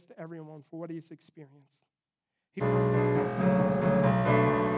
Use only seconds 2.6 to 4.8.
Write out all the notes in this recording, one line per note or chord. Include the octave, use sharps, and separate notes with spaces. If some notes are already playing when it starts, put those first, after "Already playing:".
Already playing: B1 B2 G#3 D4
B1
B2 G#3 D4
E1
D2 C#3 F#3
E1
D2 C#3 F#3
B1
B2 A3 D4
B1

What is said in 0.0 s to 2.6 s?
to everyone for what he's experienced. He